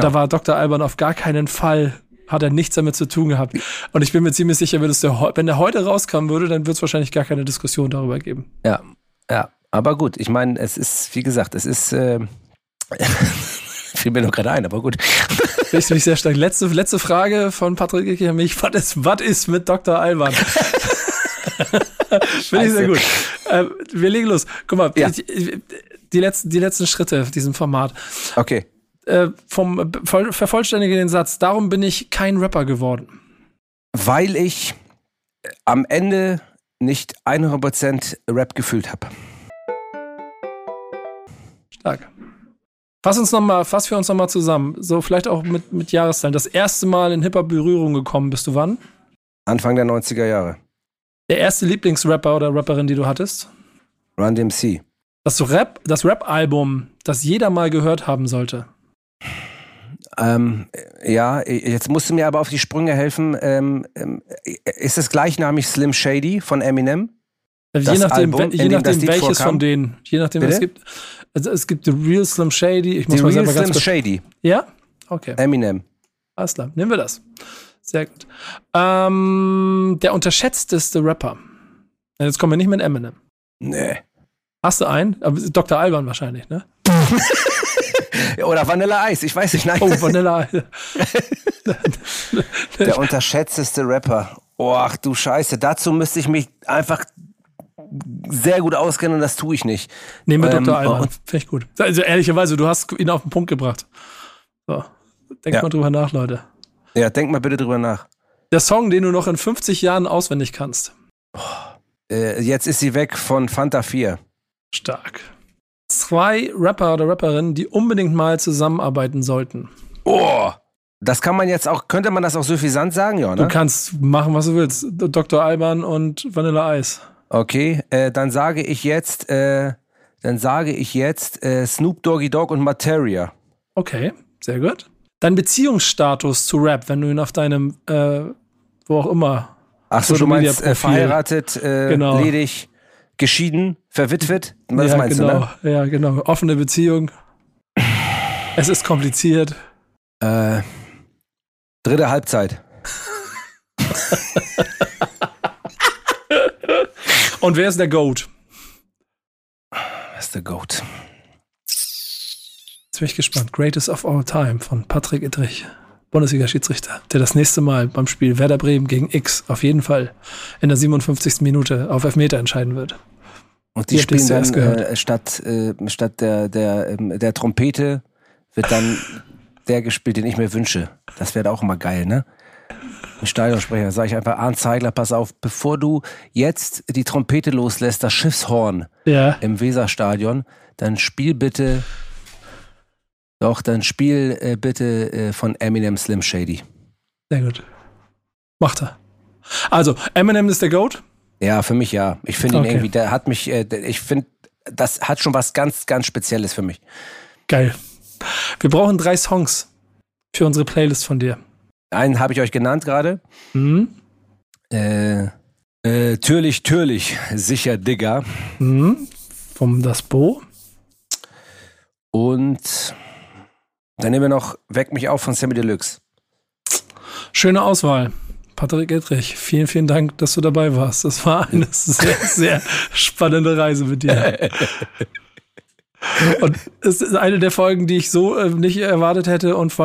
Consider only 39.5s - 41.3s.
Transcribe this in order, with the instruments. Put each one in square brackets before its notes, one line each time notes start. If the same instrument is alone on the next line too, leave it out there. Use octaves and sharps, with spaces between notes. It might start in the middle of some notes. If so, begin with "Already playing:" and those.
Already playing: [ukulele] E5
[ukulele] A4 [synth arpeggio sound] B4
[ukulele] D4
A4
[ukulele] G4 [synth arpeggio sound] C5
[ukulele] B4 [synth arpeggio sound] E5
[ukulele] G4 [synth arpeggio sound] C5
[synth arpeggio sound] E5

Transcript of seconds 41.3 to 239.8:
Stark. Fass uns noch mal, fass für uns nochmal zusammen. So vielleicht auch mit, mit Jahreszahlen. Das erste Mal in Hip-Hop Berührung gekommen bist du wann? Anfang der 90er Jahre. Der erste Lieblingsrapper oder Rapperin, die du hattest? Run DMC. Das Rap, das Rap-Album, das jeder mal gehört haben sollte. Ähm, ja, jetzt musst du mir aber auf die Sprünge helfen. Ähm, ähm, ist es gleichnamig Slim Shady von Eminem? Je Das nachdem, Album, je nachdem welches vorkam? von denen. Je nachdem, Bitte? es gibt. Also es gibt The Real Slim Shady. Ich muss Die mal Real ganz Slim kurz. Shady. Ja? Okay. Eminem. Alles klar. Nehmen wir das. Sehr gut. Ähm, der unterschätzteste Rapper. Jetzt kommen wir nicht mit Eminem. Nee. Hast du einen? Aber Dr. Alban wahrscheinlich, ne? Oder Vanilla Eis, ich weiß nicht. Nein. Oh, Vanilla Eis. Der unterschätzteste Rapper. Ach du Scheiße, dazu müsste ich mich einfach sehr gut auskennen und das tue ich nicht. Nehmen wir ähm, Dr. Alban, finde ich gut. Also ehrlicherweise, du hast ihn auf den Punkt gebracht. So, denk ja. mal drüber nach, Leute. Ja, denk mal bitte drüber nach. Der Song, den du noch in 50 Jahren auswendig kannst. Oh, äh, jetzt ist sie weg von Fanta 4. Stark. Zwei Rapper oder Rapperinnen, die unbedingt mal zusammenarbeiten sollten. Oh! Das kann man jetzt auch, könnte man das auch suffisant sagen, ja, ne? Du kannst machen, was du willst. Dr. Alban und Vanilla Ice. Okay, äh, dann sage ich jetzt, äh, dann sage ich jetzt äh, Snoop Doggy Dogg und Materia. Okay, sehr gut. Dein Beziehungsstatus zu Rap, wenn du ihn auf deinem, äh, wo auch immer. Ach so, du meinst äh, verheiratet, äh, genau. ledig, geschieden, verwitwet? Was ja, meinst genau. du, ne? Ja, genau. Offene Beziehung. es ist kompliziert. Äh, dritte Halbzeit. Und wer ist der Goat? Wer ist der Goat? Jetzt bin ich gespannt. Greatest of All Time von Patrick Ittrich, Bundesliga-Schiedsrichter, der das nächste Mal beim Spiel Werder Bremen gegen X auf jeden Fall in der 57. Minute auf Elfmeter entscheiden wird. Und die, spielen dann äh, statt, äh, statt der, der, äh, der Trompete wird dann der gespielt, den ich mir wünsche. Das wäre auch immer geil, ne? Ein Stadionsprecher, sage ich einfach, Arndt Zeigler, pass auf, bevor du jetzt die Trompete loslässt, das Schiffshorn ja. im Weserstadion, dann spiel bitte, doch, dann spiel äh, bitte äh, von Eminem Slim Shady. Sehr gut. Macht er. Also, Eminem ist der Goat? Ja, für mich ja. Ich finde ihn okay. irgendwie, der hat mich, äh, ich finde, das hat schon was ganz, ganz Spezielles für mich. Geil. Wir brauchen drei Songs für unsere Playlist von dir. Einen habe ich euch genannt gerade. Mhm. Äh, äh, Türlich, Türlich, sicher Digger. Mhm. Vom Das Bo. Und dann nehmen wir noch Weck mich auf von Sammy Deluxe. Schöne Auswahl. Patrick Edrich, vielen, vielen Dank, dass du dabei warst. Das war eine sehr, sehr spannende Reise mit dir. Und es ist eine der Folgen, die ich so äh, nicht erwartet hätte und vor